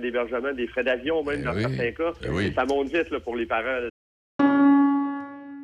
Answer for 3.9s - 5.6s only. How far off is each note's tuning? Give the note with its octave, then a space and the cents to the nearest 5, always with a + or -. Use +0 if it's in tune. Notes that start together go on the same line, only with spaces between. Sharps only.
C#4 +20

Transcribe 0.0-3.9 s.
d'hébergement, des frais d'avion même ben dans certains cas. Ben ça monte vite pour les parents.